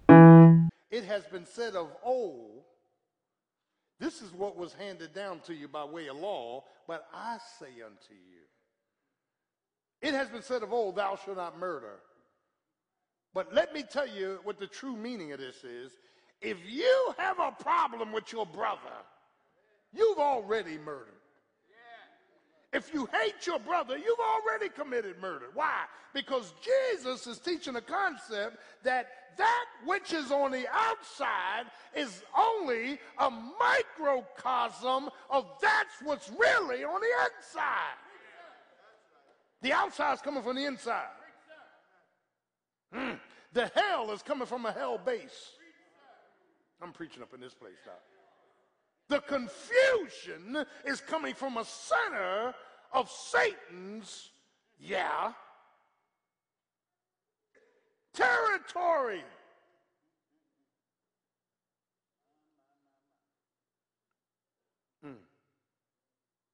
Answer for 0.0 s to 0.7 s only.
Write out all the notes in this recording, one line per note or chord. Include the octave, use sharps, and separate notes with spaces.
E3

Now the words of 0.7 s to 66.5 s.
It has been said of old, this is what was handed down to you by way of law, but I say unto you. It has been said of old, Thou shalt not murder. But let me tell you what the true meaning of this is. If you have a problem with your brother, you've already murdered. If you hate your brother, you've already committed murder. Why? Because Jesus is teaching a concept that that which is on the outside is only a microcosm of that's what's really on the inside. The outside is coming from the inside. Mm. The hell is coming from a hell base. I'm preaching up in this place now. The confusion is coming from a center of Satan's, yeah, territory. Mm.